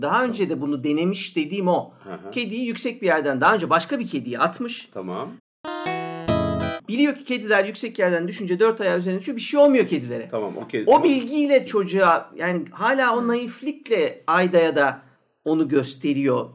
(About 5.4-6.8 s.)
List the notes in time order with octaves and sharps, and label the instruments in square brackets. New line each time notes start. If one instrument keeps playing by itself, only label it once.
[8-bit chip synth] D#4 F4
[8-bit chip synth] E3 [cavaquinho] F#4
[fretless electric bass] F2 A2 C#3 [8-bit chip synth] E4 [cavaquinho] D#5 E5
[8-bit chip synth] E4 B4 G5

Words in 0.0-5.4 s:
Daha önce de bunu denemiş dediğim o. Aha. Kediyi yüksek bir yerden daha önce başka bir kediyi atmış. Tamam.